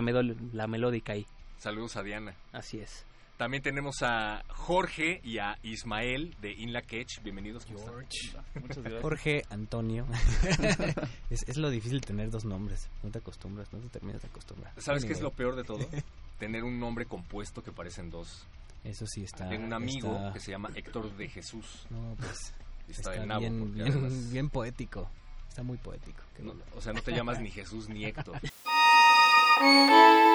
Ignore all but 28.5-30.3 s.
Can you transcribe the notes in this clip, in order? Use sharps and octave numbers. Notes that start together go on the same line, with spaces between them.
A#5 D#6
C#4 C#7
E4 A4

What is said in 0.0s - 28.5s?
la melódica ahí. Saludos a Diana. Así es. También tenemos a Jorge y a Ismael de Inla Ketch. Bienvenidos. gracias. Jorge Antonio. es, es lo difícil tener dos nombres. No te acostumbras, no te terminas de acostumbrar. ¿Sabes qué es lo peor de todo? Tener un nombre compuesto que parecen dos. Eso sí está. Tengo un amigo está- que se llama Héctor de Jesús. No, pues. Está, Está de nabo. bien, bien, además- bien poético. Está muy poético. No, o sea, no te llamas ni Jesús ni Héctor.